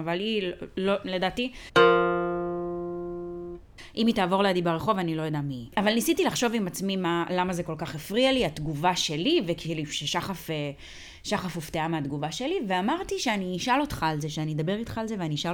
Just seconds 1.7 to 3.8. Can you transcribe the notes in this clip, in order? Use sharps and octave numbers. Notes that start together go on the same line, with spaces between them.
F3 A#4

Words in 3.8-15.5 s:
אם היא תעבור לידי ברחוב, אני לא יודע מי היא. אבל ניסיתי לחשוב עם עצמי מה, למה זה כל כך הפריע לי, התגובה שלי, וכאילו ששחף אה, שחף הופתעה מהתגובה שלי, ואמרתי שאני אשאל אותך על זה, שאני אדבר איתך על זה, ואני אשאל